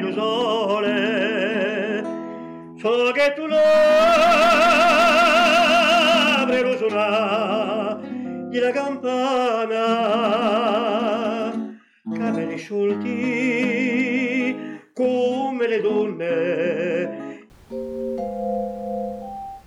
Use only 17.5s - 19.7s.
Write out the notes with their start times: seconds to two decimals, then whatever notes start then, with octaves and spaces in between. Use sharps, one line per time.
17.70 A#3 G4 C5
18.18 G#3 B4 C5 F5
19.22 G5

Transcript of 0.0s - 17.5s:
lo sole, so che tu l'apri lo suona di la campana, capelli sciolti come le donne